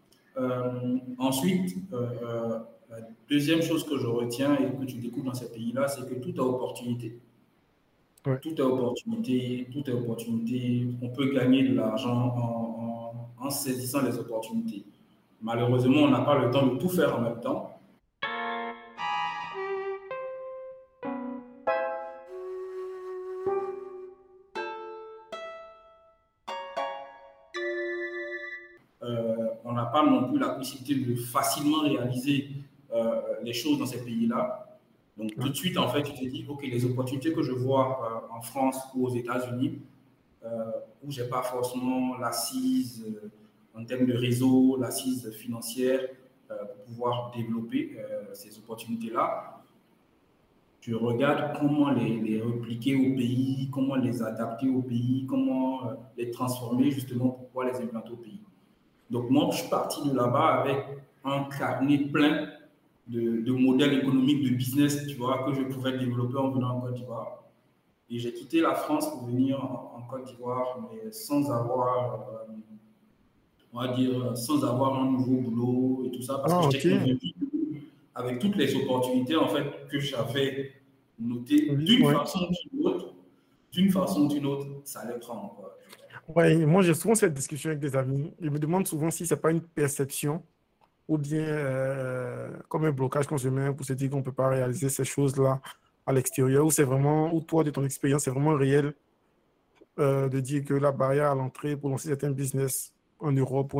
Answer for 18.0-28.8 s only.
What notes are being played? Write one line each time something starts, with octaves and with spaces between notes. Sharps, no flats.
A#3 F4 A4 C#5
G#5 A#5 B5 D6 D#6
G4
C5
B3 C#4 B4
C5 E5 G#5
F#4
G4
F4 A4 D5 A5
E5
C#5 A#5 D6
C#5 E5 F5 G#5 A#5 C#6
F4 D5 A6 B6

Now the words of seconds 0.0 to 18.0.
Euh, ensuite, la deuxième chose que je retiens et que tu découvres dans ces pays-là, c'est que tout a opportunité. Tout est opportunité, tout est opportunité. On peut gagner de l'argent en, en, en, saisissant les opportunités. Malheureusement, on n'a pas le temps de tout faire en même temps.